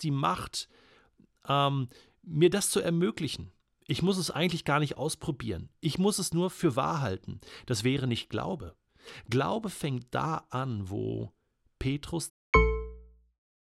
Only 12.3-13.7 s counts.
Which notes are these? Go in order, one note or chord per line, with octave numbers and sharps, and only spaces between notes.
A#1 A4 C6 C#7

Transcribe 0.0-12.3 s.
die Macht, ähm, mir das zu ermöglichen. Ich muss es eigentlich gar nicht ausprobieren. Ich muss es nur für wahr halten. Das wäre nicht Glaube. Glaube fängt da an, wo Petrus